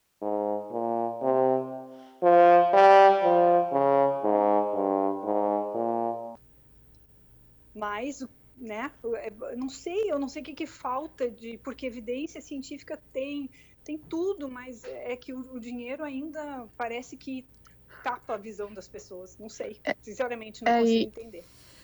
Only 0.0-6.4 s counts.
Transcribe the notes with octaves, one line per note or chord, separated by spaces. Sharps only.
G#2
A#2
C3
F3
G3
F3
C#3
G#2
G2
G#2
A#2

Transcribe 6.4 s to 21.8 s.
Mas né? Eu não sei, eu não sei o que, que, falta de, porque evidência científica tem, tem tudo, mas é que o, o dinheiro ainda parece que tapa a visão das pessoas. Não sei. É, Sinceramente, não é, consigo e, entender.